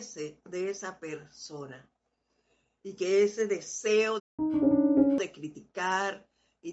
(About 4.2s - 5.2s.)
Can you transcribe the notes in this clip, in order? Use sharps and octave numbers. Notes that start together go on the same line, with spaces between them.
D#4
D4
C#4
D4
C#4